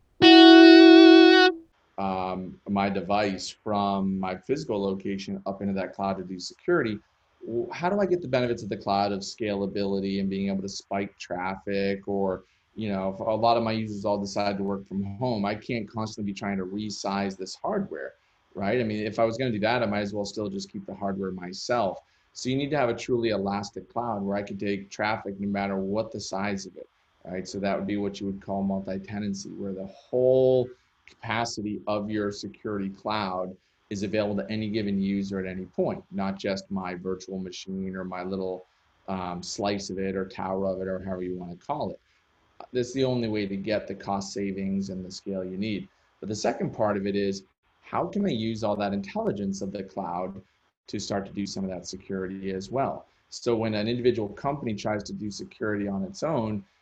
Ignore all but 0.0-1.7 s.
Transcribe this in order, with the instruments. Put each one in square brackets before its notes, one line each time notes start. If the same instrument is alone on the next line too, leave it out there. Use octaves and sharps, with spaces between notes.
[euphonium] E4 [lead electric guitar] F#4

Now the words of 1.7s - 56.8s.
um, my device from my physical location up into that cloud to do security, how do I get the benefits of the cloud of scalability and being able to spike traffic or you know, a lot of my users all decide to work from home, I can't constantly be trying to resize this hardware, right? I mean, if I was going to do that, I might as well still just keep the hardware myself. So you need to have a truly elastic cloud where I could take traffic no matter what the size of it, right? So that would be what you would call multi-tenancy, where the whole capacity of your security cloud is available to any given user at any point, not just my virtual machine or my little um, slice of it or tower of it or however you want to call it that's the only way to get the cost savings and the scale you need. But the second part of it is how can I use all that intelligence of the cloud to start to do some of that security as well. So when an individual company tries to do security on its own,